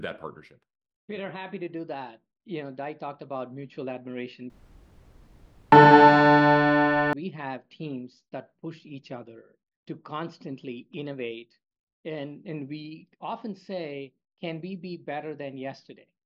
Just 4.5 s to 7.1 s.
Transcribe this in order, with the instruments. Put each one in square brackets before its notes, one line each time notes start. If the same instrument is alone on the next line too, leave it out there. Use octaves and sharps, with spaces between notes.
[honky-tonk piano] D3 [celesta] A5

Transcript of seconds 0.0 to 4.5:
that partnership. We're happy to do that. You know, Di talked about mutual admiration.